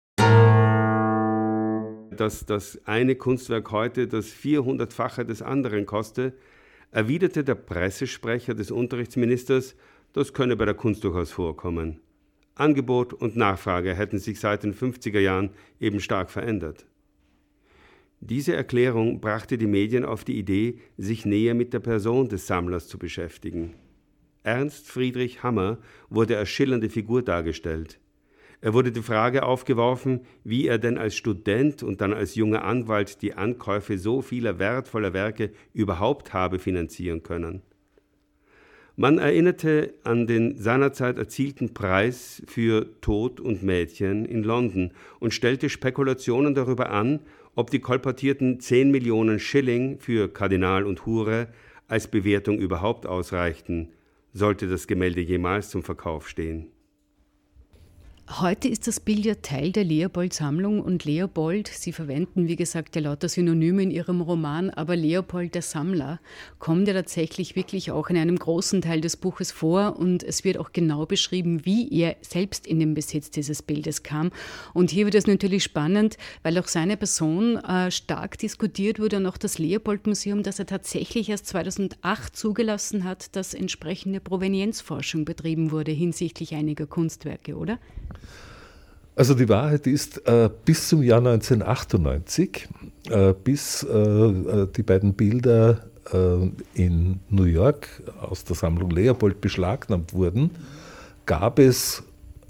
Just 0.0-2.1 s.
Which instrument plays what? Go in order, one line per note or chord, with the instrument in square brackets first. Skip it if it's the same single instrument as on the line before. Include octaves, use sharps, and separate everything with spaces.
[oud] A2 A#4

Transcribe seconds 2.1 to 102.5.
dass das eine Kunstwerk heute das 400-fache des anderen koste, erwiderte der Pressesprecher des Unterrichtsministers, das könne bei der Kunst durchaus vorkommen. Angebot und Nachfrage hätten sich seit den 50er Jahren eben stark verändert. Diese Erklärung brachte die Medien auf die Idee, sich näher mit der Person des Sammlers zu beschäftigen. Ernst Friedrich Hammer wurde als schillernde Figur dargestellt. Er wurde die Frage aufgeworfen, wie er denn als Student und dann als junger Anwalt die Ankäufe so vieler wertvoller Werke überhaupt habe finanzieren können. Man erinnerte an den seinerzeit erzielten Preis für Tod und Mädchen in London und stellte Spekulationen darüber an, ob die kolportierten 10 Millionen Schilling für Kardinal und Hure als Bewertung überhaupt ausreichten, sollte das Gemälde jemals zum Verkauf stehen. Heute ist das Bild ja Teil der Leopold-Sammlung und Leopold, Sie verwenden wie gesagt ja lauter Synonyme in Ihrem Roman, aber Leopold der Sammler kommt ja tatsächlich wirklich auch in einem großen Teil des Buches vor und es wird auch genau beschrieben, wie er selbst in den Besitz dieses Bildes kam. Und hier wird es natürlich spannend, weil auch seine Person äh, stark diskutiert wurde und auch das Leopold-Museum, das er tatsächlich erst 2008 zugelassen hat, dass entsprechende Provenienzforschung betrieben wurde hinsichtlich einiger Kunstwerke, oder? Also die Wahrheit ist, äh, bis zum Jahr 1998, äh, bis äh, die beiden Bilder in New York aus der Sammlung Leopold beschlagnahmt wurden, gab es